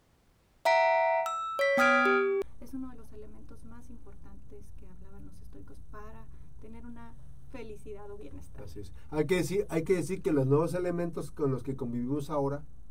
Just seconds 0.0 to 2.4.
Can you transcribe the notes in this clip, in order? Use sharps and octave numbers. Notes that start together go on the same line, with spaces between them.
E5 F#5 A#5 B6 D7
E6
C#5 B6
B3 G5 D#6 F6 G#6 D7
G4